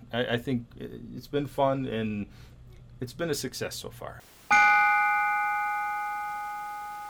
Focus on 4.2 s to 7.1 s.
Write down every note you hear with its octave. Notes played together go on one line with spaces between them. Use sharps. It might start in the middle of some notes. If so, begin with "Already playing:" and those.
G#5 D#6 F#6 C7 D7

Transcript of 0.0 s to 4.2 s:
I, I think it- it's been fun, and it's been a success so far.